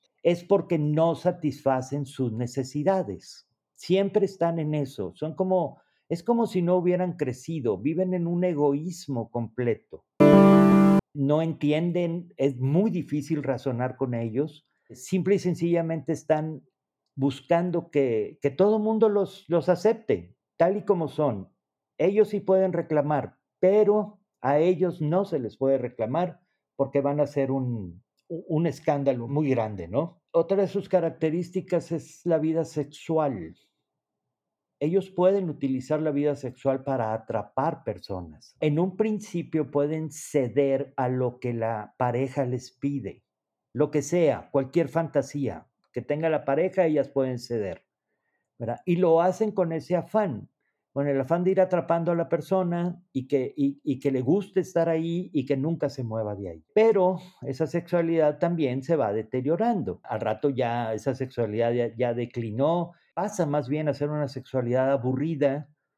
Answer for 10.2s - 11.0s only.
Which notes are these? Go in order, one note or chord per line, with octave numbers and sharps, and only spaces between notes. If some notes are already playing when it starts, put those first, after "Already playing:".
Already playing: D3 G3 D4 E4
G3
E4
G3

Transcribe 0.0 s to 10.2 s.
Es porque no satisfacen sus necesidades. Siempre están en eso. Son como es como si no hubieran crecido, viven en un egoísmo completo.